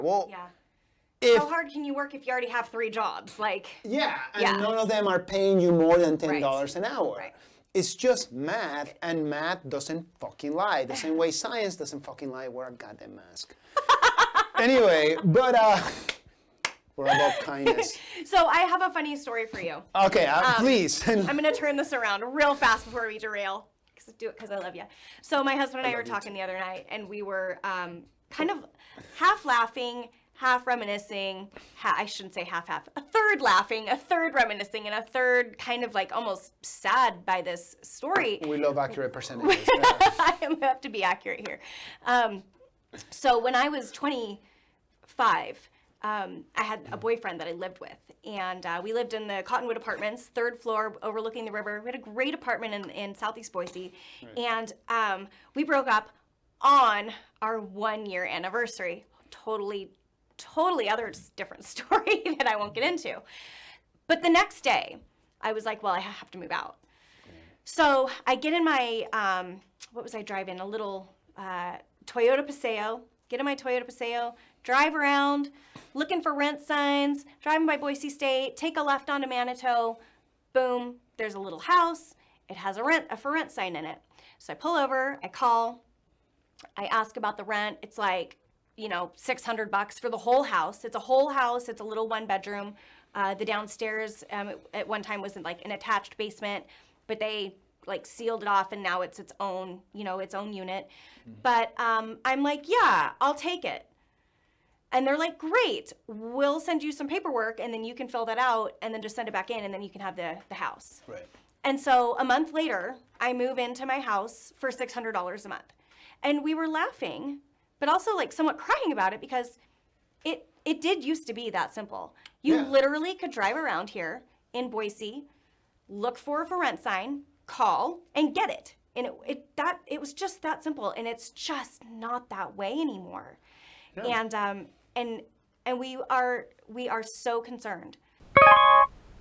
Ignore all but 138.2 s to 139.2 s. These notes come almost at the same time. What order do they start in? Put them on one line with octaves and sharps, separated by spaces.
C#5 D#5 G#5 C6 C#6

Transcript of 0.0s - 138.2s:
Well, Yeah. if How hard can you work if you already have three jobs? Like, yeah, and Yeah. none of them are paying you more than ten dollars an hour. Right. It's just math, and math doesn't fucking lie. The same way science doesn't fucking lie. Wear a goddamn mask. anyway, but uh, we're about kindness. so I have a funny story for you. Okay, uh, Um, please. I'm gonna turn this around real fast before we derail. 'cause- Do it because I love you. So my husband and I, were love you talking the other night, and we were um, kind of half laughing, half reminiscing. Ha- I shouldn't say half half. A third laughing, a third reminiscing, and a third kind of like almost sad by this story. we love accurate percentages. I am- have to be accurate here. Um, so when I was 25, um, I had a boyfriend that I lived with, and uh, we lived in the Cottonwood Apartments, third floor, overlooking the river. We had a great apartment in, in Southeast Boise, and um, we broke up on our one year anniversary. Totally, totally other different story that I won't get into. But the next day, I was like, well, I have to move out. So I get in my, um, what was I driving? A little uh, Toyota Paseo. Get in my Toyota Paseo, drive around, looking for rent signs, driving by Boise State, take a left onto Manitou. Boom, there's a little house. It has a rent, a for rent sign in it. So I pull over, I call, I ask about the rent. It's like, you know, 600 bucks for the whole house. It's a whole house. It's a little one bedroom. Uh, the downstairs um, at one time was in like an attached basement, but they like sealed it off and now it's its own, you know, its own unit. But um, I'm like, yeah, I'll take it. And they're like, great, we'll send you some paperwork and then you can fill that out and then just send it back in and then you can have the, the house. Right. And so a month later, I move into my house for $600 a month. And we were laughing, but also like somewhat crying about it because it it did used to be that simple. You Yeah. literally could drive around here in Boise, look for a for rent sign, call, and get it. And it, it that it was just that simple. And it's just not that way anymore. And um and and we are we are so concerned